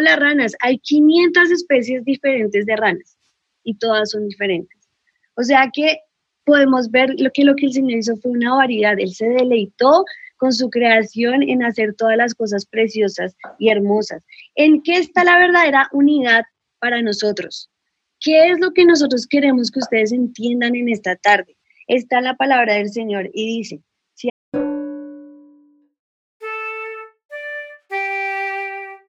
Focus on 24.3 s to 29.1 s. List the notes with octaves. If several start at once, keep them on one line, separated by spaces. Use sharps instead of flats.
D4 B4 C#5
A4
D5
G4